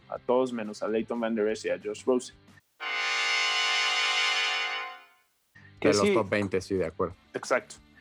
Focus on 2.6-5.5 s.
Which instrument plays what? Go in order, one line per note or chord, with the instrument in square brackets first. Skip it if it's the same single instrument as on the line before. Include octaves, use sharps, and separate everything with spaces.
[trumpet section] C4 D4 F4 G#4 A#4 F#5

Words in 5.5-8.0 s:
Que de los top 20, sí, de acuerdo. Exacto.